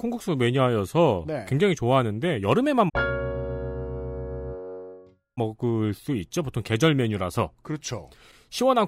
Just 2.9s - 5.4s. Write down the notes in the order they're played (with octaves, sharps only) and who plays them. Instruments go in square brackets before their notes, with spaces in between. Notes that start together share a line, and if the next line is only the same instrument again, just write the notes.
[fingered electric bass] C2 B2 [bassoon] F#2 [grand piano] C#5 F6 G#6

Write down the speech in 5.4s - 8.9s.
먹을 수 있죠. 보통 계절 메뉴라서. 그렇죠. 시원한